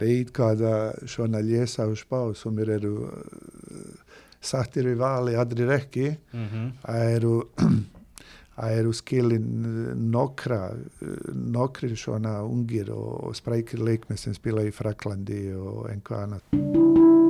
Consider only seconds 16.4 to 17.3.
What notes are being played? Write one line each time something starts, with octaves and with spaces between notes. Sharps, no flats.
C#3 G3 D4
E4
E4